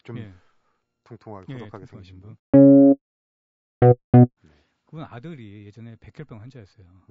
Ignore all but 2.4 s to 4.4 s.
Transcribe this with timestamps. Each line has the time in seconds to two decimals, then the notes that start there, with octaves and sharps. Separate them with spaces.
2.54 C#3
3.82 B2
4.14 B2